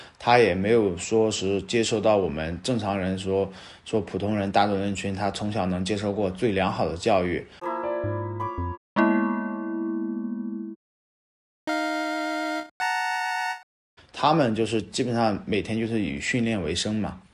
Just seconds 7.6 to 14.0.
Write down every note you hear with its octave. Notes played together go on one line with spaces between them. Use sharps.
F3 A#3 E4
D5
G#2
C#5 B5 D6
F2
G#3 A#3 B3 E4
D#4 F5
F#5 A5 A#5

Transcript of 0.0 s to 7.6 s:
他也没有说是接受到我们正常人说说普通人大众人群，他从小能接受过最良好的教育。